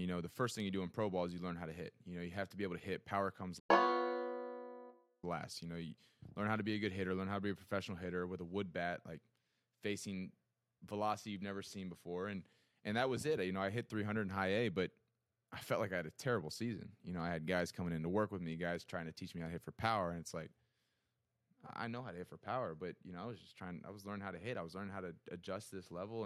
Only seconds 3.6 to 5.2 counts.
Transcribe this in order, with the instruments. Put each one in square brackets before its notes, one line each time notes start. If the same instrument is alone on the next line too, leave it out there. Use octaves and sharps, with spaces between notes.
[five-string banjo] B3 F4 C#5